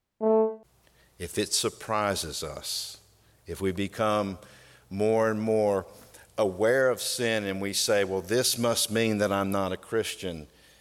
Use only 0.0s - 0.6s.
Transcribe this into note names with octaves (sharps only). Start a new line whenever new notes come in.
A3